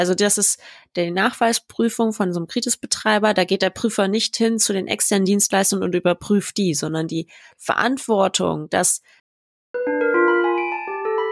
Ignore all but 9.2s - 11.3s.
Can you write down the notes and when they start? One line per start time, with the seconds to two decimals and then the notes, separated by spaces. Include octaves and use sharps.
9.74 B4
9.87 D4
10.01 A#4
10.14 F4
10.28 B5
10.44 G#5
10.58 D7
10.72 A5
10.87 G4
11.05 A4
11.18 B5